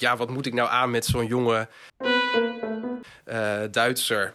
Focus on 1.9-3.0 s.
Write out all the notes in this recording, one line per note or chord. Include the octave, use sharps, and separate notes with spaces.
C4
B3 B4
A#3
A3
B3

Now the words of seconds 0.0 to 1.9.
ja, wat moet ik nou aan met zo'n jonge